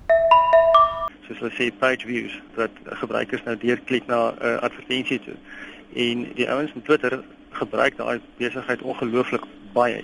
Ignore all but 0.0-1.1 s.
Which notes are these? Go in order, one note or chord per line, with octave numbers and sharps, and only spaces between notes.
E5
B5
E5
D6